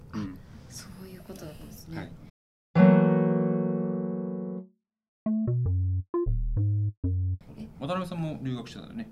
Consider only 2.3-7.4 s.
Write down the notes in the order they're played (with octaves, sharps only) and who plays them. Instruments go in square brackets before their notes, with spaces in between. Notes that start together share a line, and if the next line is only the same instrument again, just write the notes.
[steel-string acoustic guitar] E3 F#3 A3 A#3
[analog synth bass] A3
B2
F#2
F4
D#1
G#2
F#2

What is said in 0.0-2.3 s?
うん。そういうことだったんですね、はい。